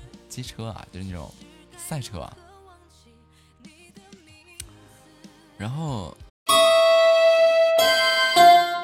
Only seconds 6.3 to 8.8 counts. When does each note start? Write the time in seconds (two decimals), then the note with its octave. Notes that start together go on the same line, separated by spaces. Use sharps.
6.49 E5 C#6 D#6
7.79 E5 C6 G6
8.36 F4